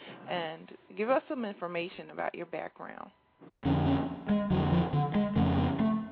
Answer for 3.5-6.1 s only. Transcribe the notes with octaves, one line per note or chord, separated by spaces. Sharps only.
F2 D3 C#4
C#4
G#3
F2 D3 F#3
F3
D3
G#3
F2 C#3 A3
B3
A3